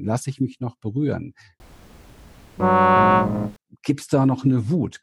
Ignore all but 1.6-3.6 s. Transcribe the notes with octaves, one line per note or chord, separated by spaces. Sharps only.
G2 F#3
A#1 G#2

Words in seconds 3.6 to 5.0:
Gibt es da noch eine Wut?